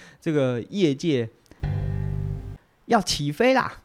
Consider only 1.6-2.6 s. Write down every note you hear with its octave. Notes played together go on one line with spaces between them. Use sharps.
G1 C3